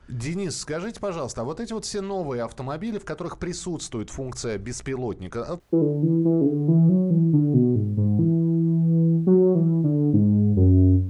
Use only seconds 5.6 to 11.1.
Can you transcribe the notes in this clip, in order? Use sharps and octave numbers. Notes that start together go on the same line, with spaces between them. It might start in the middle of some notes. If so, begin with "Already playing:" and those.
E3
D3
E3
E3
C#3
D3
E3
F#3
E3
D3
B2
G#2
G#2
E3
F#3
E3
D3
G#2
F#2